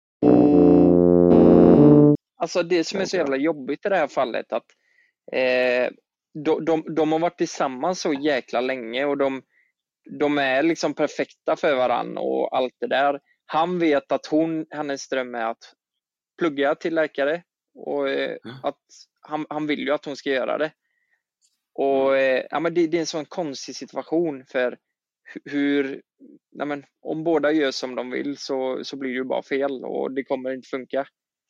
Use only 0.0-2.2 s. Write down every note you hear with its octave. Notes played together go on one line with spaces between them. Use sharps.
B1 D3
F2
D#2
D3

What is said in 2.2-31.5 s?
alltså det som är så jävla jobbigt i det här fallet att eh, de, de, de har varit tillsammans så jäkla länge och de, de är liksom perfekta för varandra och allt det där. Han vet att hon, hennes dröm är att plugga till läkare och eh, Mm. att han, han vill ju att hon ska göra det. Och eh, ja, men det, det är en sån konstig situation för hur, ja, men, om båda gör som de vill så, så blir det ju bara fel och det kommer inte funka.